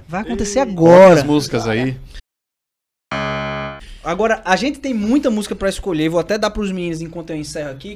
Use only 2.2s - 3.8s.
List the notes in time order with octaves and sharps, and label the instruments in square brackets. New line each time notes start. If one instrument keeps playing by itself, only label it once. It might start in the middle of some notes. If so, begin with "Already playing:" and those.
[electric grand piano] C#2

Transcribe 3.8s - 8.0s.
Agora, a gente tem muita música pra escolher. Vou até dar pros meninos enquanto eu encerro aqui.